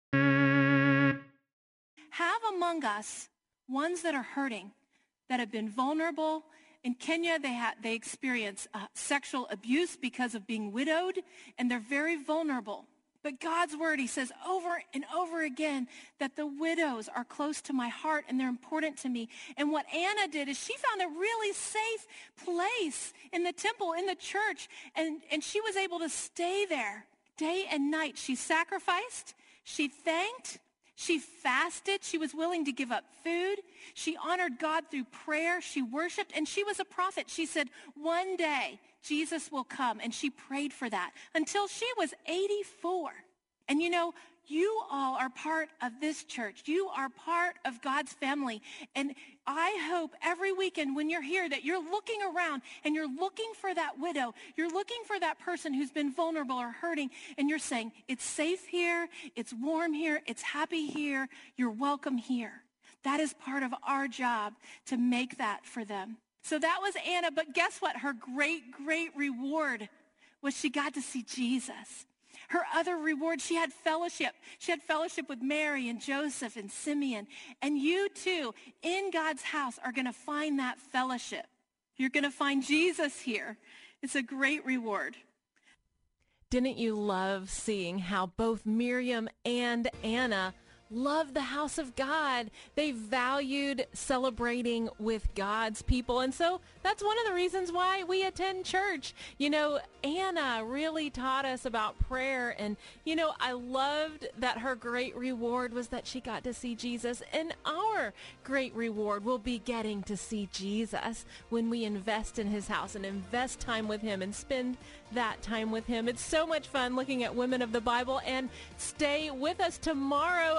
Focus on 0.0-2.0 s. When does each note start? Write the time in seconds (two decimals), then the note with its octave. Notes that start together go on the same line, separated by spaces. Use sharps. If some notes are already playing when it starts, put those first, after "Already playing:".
0.13 C#3 C#4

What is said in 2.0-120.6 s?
have among us ones that are hurting, that have been vulnerable, in Kenya, they, ha- they experience uh, sexual abuse because of being widowed, and they're very vulnerable. But God's word, he says over and over again that the widows are close to my heart and they're important to me. And what Anna did is she found a really safe place in the temple, in the church, and, and she was able to stay there day and night. She sacrificed, she thanked, she fasted. She was willing to give up food. She honored God through prayer. She worshiped and she was a prophet. She said, one day Jesus will come. And she prayed for that until she was 84. And you know, you all are part of this church. You are part of God's family. And I hope every weekend when you're here that you're looking around and you're looking for that widow. You're looking for that person who's been vulnerable or hurting. And you're saying, it's safe here. It's warm here. It's happy here. You're welcome here. That is part of our job to make that for them. So that was Anna. But guess what? Her great, great reward was she got to see Jesus. Her other reward, she had fellowship. She had fellowship with Mary and Joseph and Simeon. And you too, in God's house, are going to find that fellowship. You're going to find Jesus here. It's a great reward. Didn't you love seeing how both Miriam and Anna loved the house of God. They valued celebrating with God's people. And so that's one of the reasons why we attend church. You know, Anna really taught us about prayer. And, you know, I loved that her great reward was that she got to see Jesus. And our great reward will be getting to see Jesus when we invest in his house and invest time with him and spend that time with him. It's so much fun looking at women of the Bible and stay with us tomorrow